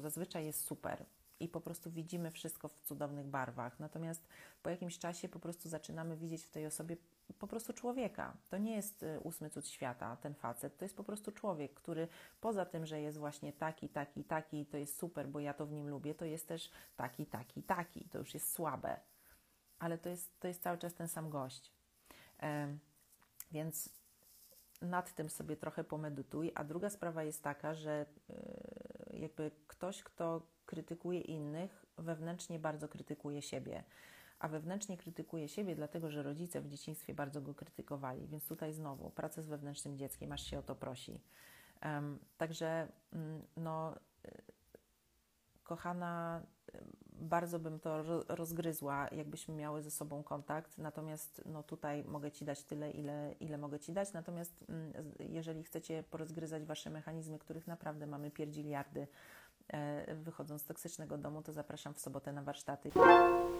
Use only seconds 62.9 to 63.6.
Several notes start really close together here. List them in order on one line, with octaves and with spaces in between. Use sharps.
F#4 A#4 C5 F4 A5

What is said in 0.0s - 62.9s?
Zazwyczaj jest super i po prostu widzimy wszystko w cudownych barwach. Natomiast po jakimś czasie po prostu zaczynamy widzieć w tej osobie po prostu człowieka. To nie jest y, ósmy cud świata, ten facet. To jest po prostu człowiek, który poza tym, że jest właśnie taki, taki, taki, to jest super, bo ja to w nim lubię, to jest też taki, taki, taki. To już jest słabe. Ale to jest, to jest cały czas ten sam gość. więc nad tym sobie trochę pomedytuj. A druga sprawa jest taka, że y, jakby ktoś, kto krytykuje innych, wewnętrznie bardzo krytykuje siebie. A wewnętrznie krytykuje siebie, dlatego że rodzice w dzieciństwie bardzo go krytykowali. Więc tutaj znowu praca z wewnętrznym dzieckiem, aż się o to prosi. Um, także, mm, no, y, kochana, y, bardzo bym to rozgryzła, jakbyśmy miały ze sobą kontakt. Natomiast no, tutaj mogę Ci dać tyle, ile, ile mogę Ci dać. Natomiast mm, jeżeli chcecie porozgryzać Wasze mechanizmy, których naprawdę mamy pierdziliardy, E, wychodząc z toksycznego domu, to zapraszam w sobotę na warsztaty.